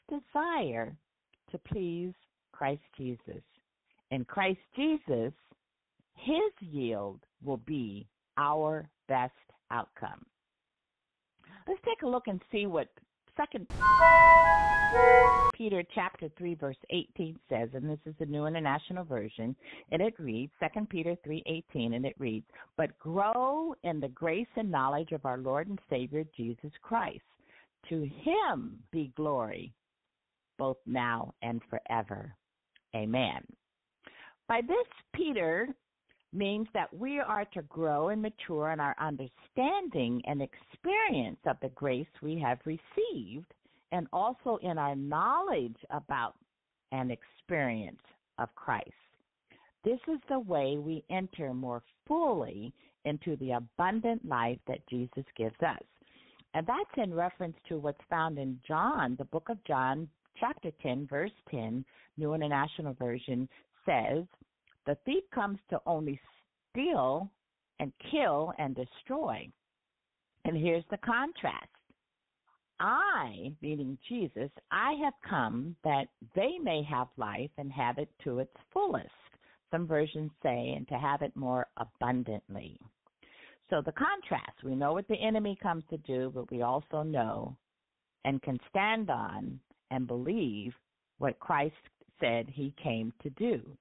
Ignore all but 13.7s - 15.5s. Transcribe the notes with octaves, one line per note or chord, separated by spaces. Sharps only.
C6 F#6
E5 B5
G#5
A#4 B4 F#5
C#6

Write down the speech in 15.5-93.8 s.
Peter chapter 3 verse 18 says, and this is the New International Version, and it reads, Second Peter 3.18, and it reads, But grow in the grace and knowledge of our Lord and Savior Jesus Christ. To him be glory, both now and forever. Amen. By this, Peter means that we are to grow and mature in our understanding and experience of the grace we have received and also in our knowledge about and experience of Christ. This is the way we enter more fully into the abundant life that Jesus gives us. And that's in reference to what's found in John, the book of John, chapter 10, verse 10, New International Version says, the thief comes to only steal and kill and destroy. And here's the contrast. I, meaning Jesus, I have come that they may have life and have it to its fullest. Some versions say, and to have it more abundantly. So the contrast, we know what the enemy comes to do, but we also know and can stand on and believe what Christ said he came to do,